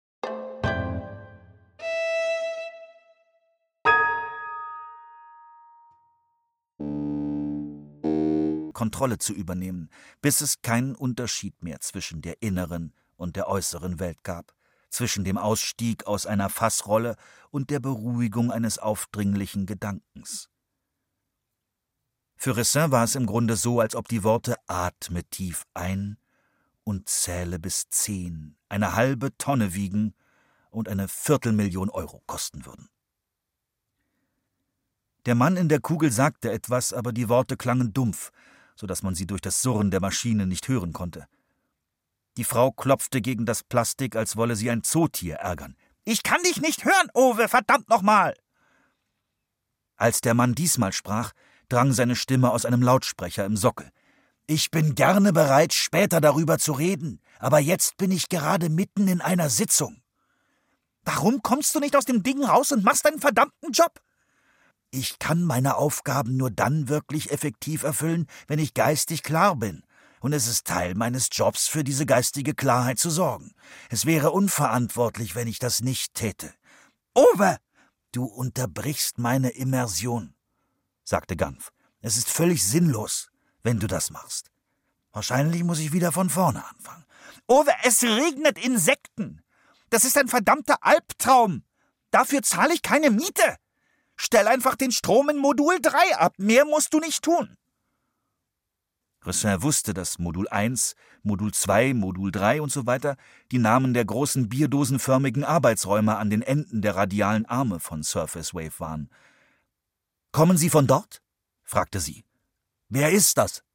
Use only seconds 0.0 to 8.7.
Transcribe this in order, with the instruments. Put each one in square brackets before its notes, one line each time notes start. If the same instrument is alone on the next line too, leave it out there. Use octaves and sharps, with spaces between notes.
[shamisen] A3 C5
[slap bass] F2 G#2 [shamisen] A3 E4 [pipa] C5 D5 G5
[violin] E5
[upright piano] A#5 D#6 G#6 D#7
[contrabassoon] D2
D#2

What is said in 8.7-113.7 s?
Kontrolle zu übernehmen, bis es keinen Unterschied mehr zwischen der inneren und der äußeren Welt gab, zwischen dem Ausstieg aus einer Fassrolle und der Beruhigung eines aufdringlichen Gedankens. Für Ressin war es im Grunde so, als ob die Worte atme tief ein und zähle bis zehn eine halbe Tonne wiegen und eine Viertelmillion Euro kosten würden. Der Mann in der Kugel sagte etwas, aber die Worte klangen dumpf, so dass man sie durch das Surren der Maschine nicht hören konnte. Die Frau klopfte gegen das Plastik, als wolle sie ein Zootier ärgern. Ich kann dich nicht hören, Owe, verdammt nochmal! Als der Mann diesmal sprach, drang seine Stimme aus einem Lautsprecher im Sockel. Ich bin gerne bereit, später darüber zu reden, aber jetzt bin ich gerade mitten in einer Sitzung. Warum kommst du nicht aus dem Ding raus und machst deinen verdammten Job? Ich kann meine Aufgaben nur dann wirklich effektiv erfüllen, wenn ich geistig klar bin und es ist Teil meines Jobs, für diese geistige Klarheit zu sorgen. Es wäre unverantwortlich, wenn ich das nicht täte. Owe! Du unterbrichst meine Immersion, sagte Ganf. Es ist völlig sinnlos, wenn du das machst. Wahrscheinlich muss ich wieder von vorne anfangen. Owe, es regnet Insekten. Das ist ein verdammter Albtraum. Dafür zahle ich keine Miete. Stell einfach den Strom in Modul 3 ab. Mehr musst du nicht tun. Ressin wusste, dass Modul 1, Modul 2, Modul 3 und so weiter die Namen der großen bierdosenförmigen Arbeitsräume an den Enden der radialen Arme von Surface Wave waren. Kommen Sie von dort? fragte sie. Wer ist das?